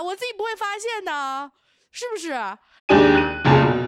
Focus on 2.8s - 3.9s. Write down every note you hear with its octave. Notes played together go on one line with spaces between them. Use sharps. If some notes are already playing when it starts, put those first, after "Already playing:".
D#2 G#3 D4 G4 G#5 D#7
F#6 D#7
F1 C#2 A#2 G#4 A5
B2